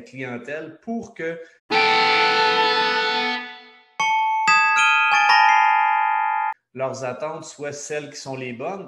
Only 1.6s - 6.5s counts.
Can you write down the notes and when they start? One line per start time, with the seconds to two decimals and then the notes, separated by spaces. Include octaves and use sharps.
1.72 B3 A4 G5
4.00 A5 C#6 C#7
4.47 D#6 G#6 B6 E7
4.76 F6 D7 D#7 G7
5.12 G#5 C#6 A6 D7
5.29 A5 B5 C#6 A#6
5.49 C7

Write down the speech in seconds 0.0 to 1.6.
clientèle pour que